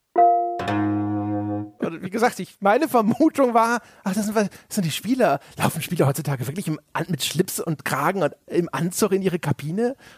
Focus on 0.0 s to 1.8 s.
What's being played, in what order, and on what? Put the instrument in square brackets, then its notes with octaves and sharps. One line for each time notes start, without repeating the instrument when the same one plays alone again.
[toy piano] F4 A#4 F5
[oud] F#2
G#2